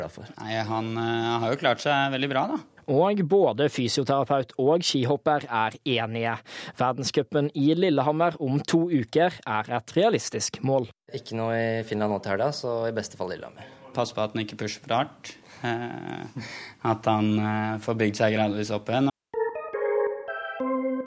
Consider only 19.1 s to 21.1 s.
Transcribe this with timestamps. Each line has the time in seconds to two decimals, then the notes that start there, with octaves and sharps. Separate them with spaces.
19.34 A4 A#4
19.55 D#5
19.73 G#4 A#4 C5 C#5
20.28 E5 G5
20.60 C4 C5